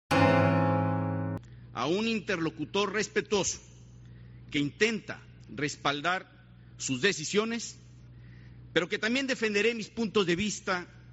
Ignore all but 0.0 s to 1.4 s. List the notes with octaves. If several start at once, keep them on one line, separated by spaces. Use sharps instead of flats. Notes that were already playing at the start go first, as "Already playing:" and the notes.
G#2 E3 C4 C#4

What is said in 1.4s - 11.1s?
a un interlocutor respetuoso que intenta respaldar sus decisiones, pero que también defenderé mis puntos de vista,